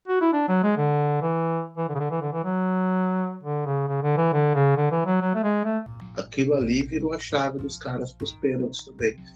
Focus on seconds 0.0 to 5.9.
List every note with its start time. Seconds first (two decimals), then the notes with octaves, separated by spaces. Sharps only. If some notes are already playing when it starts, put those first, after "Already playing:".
0.08 F#4
0.21 E4
0.33 D4
0.49 F#3
0.63 G#3
0.77 D3
1.22 E3
1.78 E3
1.89 D3
1.95 C#3
2.00 D3
2.11 E3
2.22 D3
2.33 E3
2.44 F#3
3.43 D3
3.66 C#3
3.88 C#3
4.02 D3
4.17 E3
4.33 D3
4.55 C#3
4.77 D3
4.91 E3
5.06 F#3
5.21 F#3
5.35 A3
5.44 G#3
5.65 A3